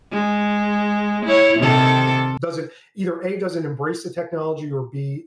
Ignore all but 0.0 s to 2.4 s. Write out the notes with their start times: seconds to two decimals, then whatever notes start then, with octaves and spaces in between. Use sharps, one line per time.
0.12 G#3
1.26 E4 C#5
1.58 C3 D#3 A4